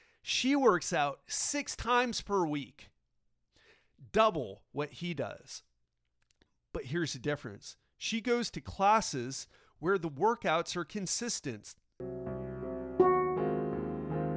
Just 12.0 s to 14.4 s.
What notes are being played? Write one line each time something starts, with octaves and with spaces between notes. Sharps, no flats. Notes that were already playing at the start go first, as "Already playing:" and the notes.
Already playing: C2 C3 F#3
C2
C3 F#3
D#2 F#4
D#3 G#3 C4 F4
D#2
D#3 G#3 C4 F4